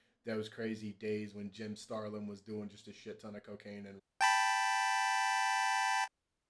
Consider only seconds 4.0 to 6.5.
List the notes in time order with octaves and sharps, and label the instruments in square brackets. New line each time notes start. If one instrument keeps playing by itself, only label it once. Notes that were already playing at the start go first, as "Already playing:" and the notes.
[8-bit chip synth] G5 A5 B5